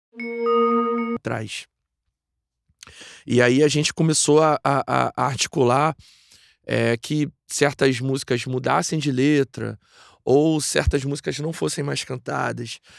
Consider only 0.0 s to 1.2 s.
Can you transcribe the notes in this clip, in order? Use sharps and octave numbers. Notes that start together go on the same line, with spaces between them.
A#3 C#7
D#6
C#7
C#7